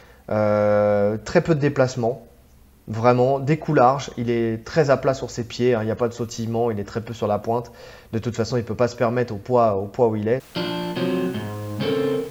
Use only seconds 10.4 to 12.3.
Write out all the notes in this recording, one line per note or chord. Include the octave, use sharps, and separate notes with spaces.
F3 D4
C3 F3 F#3
G#2
C#3 C4 C#4 A4 A#4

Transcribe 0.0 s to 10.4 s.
Euh, très peu de déplacements, vraiment, des coups larges. Il est très à plat sur ses pieds, hein, il n'y a pas de sautillement, il est très peu sur la pointe. De toute façon, il ne peut pas se permettre au poids, où il est.